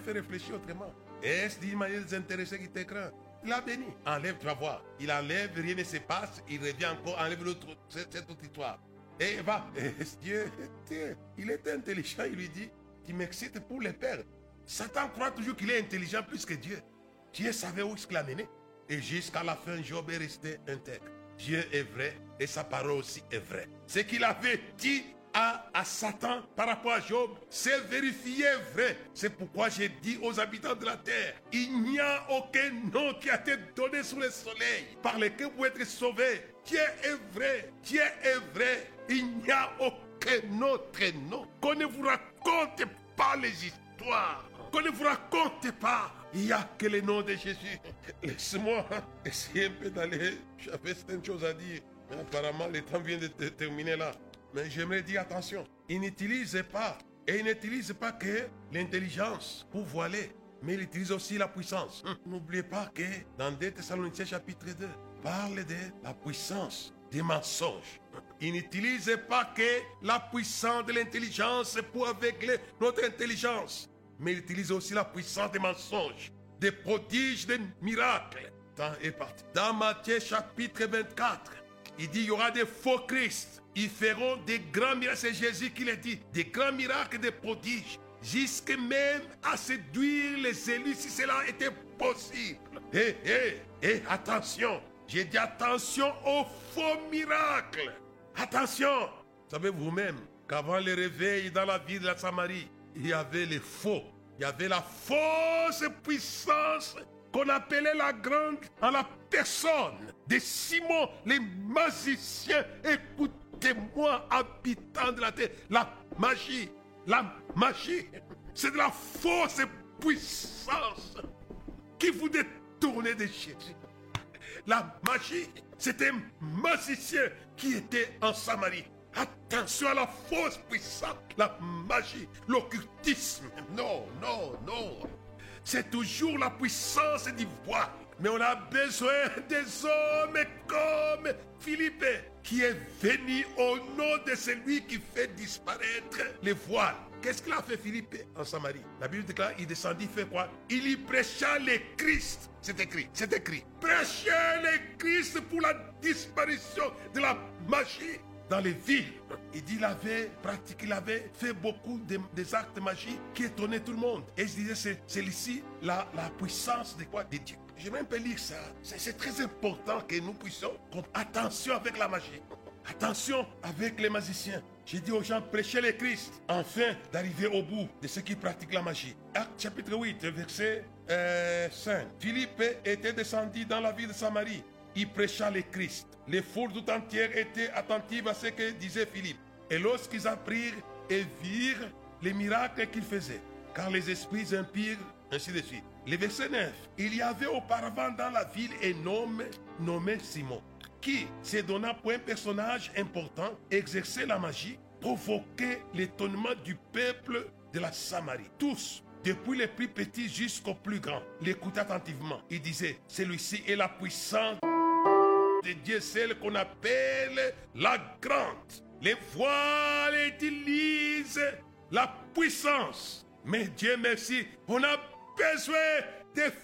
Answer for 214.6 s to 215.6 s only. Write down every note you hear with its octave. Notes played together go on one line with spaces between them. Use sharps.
E4
G4 D5